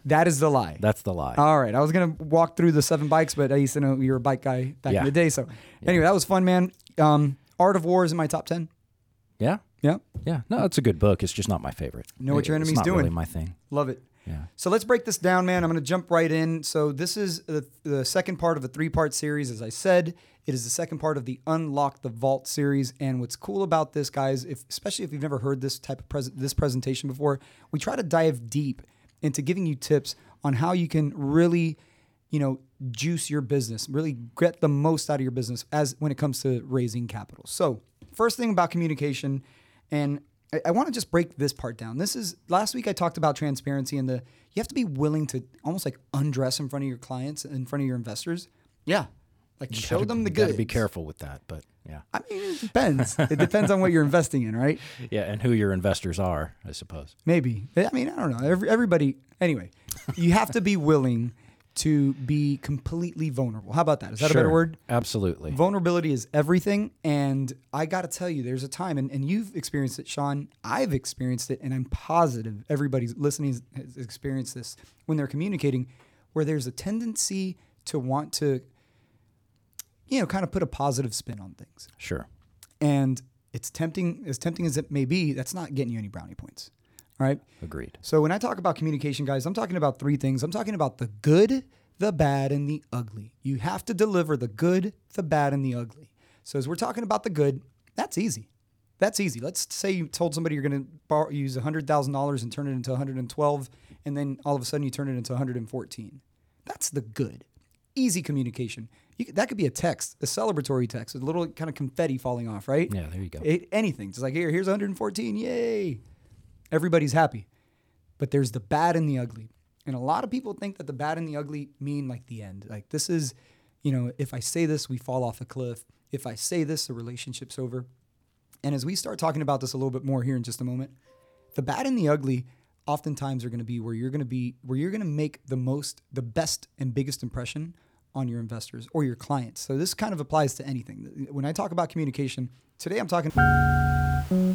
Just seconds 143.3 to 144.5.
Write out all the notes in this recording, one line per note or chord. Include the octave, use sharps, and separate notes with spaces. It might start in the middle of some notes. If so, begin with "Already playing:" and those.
G#1 D#2 C#3 F#5 F6 G6
F#3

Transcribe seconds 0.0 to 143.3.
That is the lie. That's the lie. All right. I was going to walk through the seven bikes, but I used to know you were a bike guy back in the day. So, anyway, that was fun, man. Um, Art of War is in my top 10. yeah. Yeah. Yeah. No, it's a good book. It's just not my favorite. Know what your It's enemy's doing. Really my thing. Love it. So let's break this down, man. I'm going to jump right in. So this is the, the second part of a three-part series. As I said, it is the second part of the Unlock the Vault series. And what's cool about this, guys, if especially if you've never heard this type of pres- this presentation before, we try to dive deep into giving you tips on how you can really, you know, juice your business, really get the most out of your business as when it comes to raising capital. So first thing about communication, and I, I want to just break this part down. This is last week I talked about transparency and the you have to be willing to almost like undress in front of your clients, in front of your investors. Yeah. Like show Gotta- them the good. Be careful with that, but yeah. I mean, it depends. it depends on what you're investing in, right? Yeah, and who your investors are, I suppose. Maybe. I mean, I don't know. Every, everybody. Anyway, you have to be willing to be completely vulnerable. How about that? Is that a better word? Absolutely. Vulnerability is everything. And I got to tell you, there's a time, and, and you've experienced it, Sean. I've experienced it, and I'm positive everybody's listening has experienced this when they're communicating, where there's a tendency to want to, you know, kind of put a positive spin on things. Sure. And it's tempting, as tempting as it may be, that's not getting you any brownie points. Right. Agreed. So when I talk about communication, guys, I'm talking about three things. I'm talking about the good, the bad, and the ugly. You have to deliver the good, the bad, and the ugly. So as we're talking about the good, that's easy. That's easy. Let's say you told somebody you're going to borrow, use $100,000 and turn it into 112, and then all of a sudden you turn it into 114. That's the good. Easy communication. You, that could be a text, a celebratory text, a little kind of confetti falling off, right? Yeah, there you go. It, anything. It's like here, here's 114. Yay! Everybody's happy. But there's the bad and the ugly. And a lot of people think that the bad and the ugly mean like the end. Like this is, you know, if I say this, we fall off a cliff. If I say this, the relationship's over. And as we start talking about this a little bit more here in just a moment, the bad and the ugly oftentimes are going to be where you're going to be where you're going to make the most the best and biggest impression on your investors or your clients. So this kind of applies to anything. When I talk about communication, today I'm talking